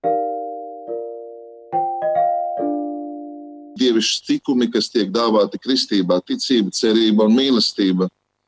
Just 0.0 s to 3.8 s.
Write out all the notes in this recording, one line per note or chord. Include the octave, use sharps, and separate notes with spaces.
D#4 G4 A#4 D5 F5
F4 A#4 D5
F4 C5 G5
D#5
F5
D4 F4 A4 D5